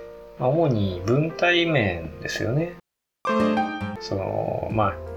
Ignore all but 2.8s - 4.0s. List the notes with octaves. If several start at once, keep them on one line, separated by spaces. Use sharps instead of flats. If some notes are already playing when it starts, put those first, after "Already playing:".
A3 C5 D6
D4 G#4 D#5
D#4 G5
G#2